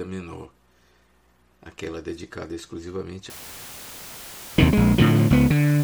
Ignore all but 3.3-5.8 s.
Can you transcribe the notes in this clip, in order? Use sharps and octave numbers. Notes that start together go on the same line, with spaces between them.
D#2 C3 D#3
A#1 G#3
A2 D3 F3
C#2 B3
D3